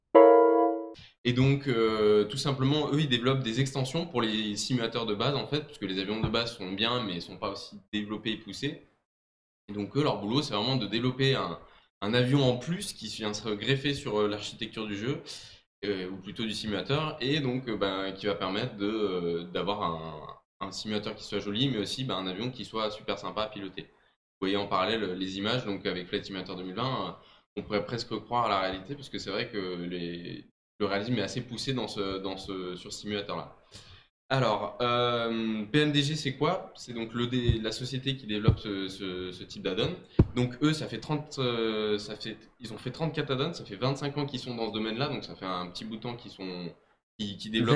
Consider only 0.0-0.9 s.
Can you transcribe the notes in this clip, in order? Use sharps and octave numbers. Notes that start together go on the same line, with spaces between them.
E4 A4 A#4 C#5 F5 B5